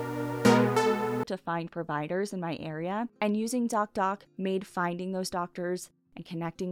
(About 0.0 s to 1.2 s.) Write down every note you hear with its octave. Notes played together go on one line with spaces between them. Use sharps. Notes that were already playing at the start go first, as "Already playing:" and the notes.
Already playing: B2 D4 A#4
B2 G#3 B3 A#4
A4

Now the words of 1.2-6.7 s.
to find providers in my area, and using ZocDoc made finding those doctors and connecting